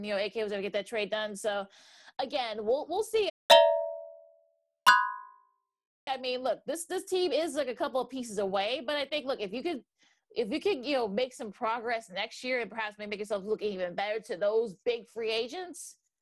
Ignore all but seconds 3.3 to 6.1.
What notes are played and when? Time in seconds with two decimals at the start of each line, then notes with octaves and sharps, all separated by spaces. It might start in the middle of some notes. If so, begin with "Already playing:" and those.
3.50 D5 E5 F5 A#5 F7 G7
4.87 B5 C6 D#6 F#6 G#6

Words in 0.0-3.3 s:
You know, AK was able to get that trade done. So again, we'll we'll see.